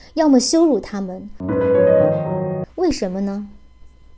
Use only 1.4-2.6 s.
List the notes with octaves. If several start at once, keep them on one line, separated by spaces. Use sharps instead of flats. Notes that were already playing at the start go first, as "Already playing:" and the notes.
Already playing: F#2
G#2 B4
B4
F3 C#5
D#5
D#3
F#3